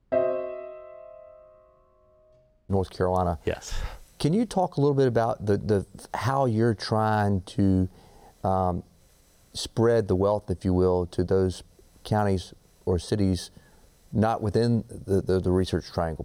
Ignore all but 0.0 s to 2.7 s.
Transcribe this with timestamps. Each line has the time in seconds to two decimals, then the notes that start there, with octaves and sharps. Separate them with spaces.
0.12 F#4 C5 D#5 E5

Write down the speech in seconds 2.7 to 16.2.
North Carolina. Yes. Can you talk a little bit about the, the how you're trying to um, spread the wealth, if you will, to those counties or cities not within the, the, the Research Triangle